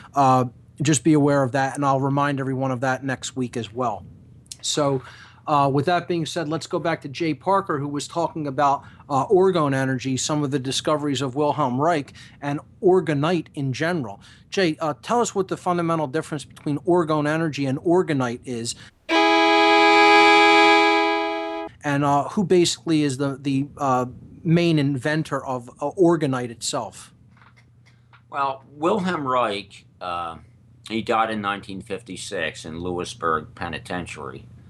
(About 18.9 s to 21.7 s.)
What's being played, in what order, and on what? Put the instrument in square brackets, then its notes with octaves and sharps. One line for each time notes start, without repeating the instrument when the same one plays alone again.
[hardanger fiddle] E4 G#4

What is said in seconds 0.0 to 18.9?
Uh, just be aware of that, and I'll remind everyone of that next week as well. So, uh, with that being said, let's go back to Jay Parker, who was talking about uh, orgone energy, some of the discoveries of Wilhelm Reich, and orgonite in general. Jay, uh, tell us what the fundamental difference between orgone energy and orgonite is,